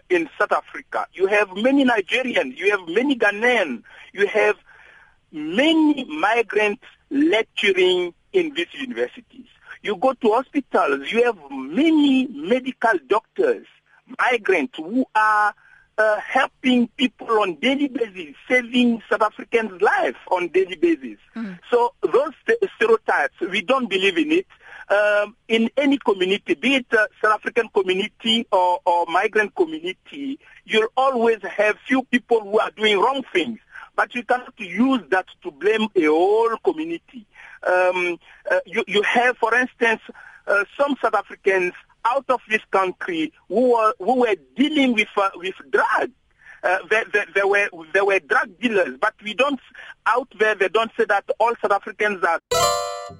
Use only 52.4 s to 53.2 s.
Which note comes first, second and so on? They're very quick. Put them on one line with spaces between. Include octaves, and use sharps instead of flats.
B4 E5 F5 C6 D5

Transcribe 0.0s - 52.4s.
in South Africa. You have many Nigerians. You have many Ghanaian. You have many migrants lecturing in these universities. You go to hospitals, you have many medical doctors, migrants who are uh, helping people on daily basis, saving South Africans' lives on daily basis. Mm. So those st- stereotypes, we don't believe in it. Um, in any community, be it uh, South African community or, or migrant community, you'll always have few people who are doing wrong things. But you cannot use that to blame a whole community. Um, uh, you, you have, for instance, uh, some South Africans out of this country who were, who were dealing with, uh, with drugs. Uh, there, there, there, were there were drug dealers, but we don't out there. They don't say that all South Africans are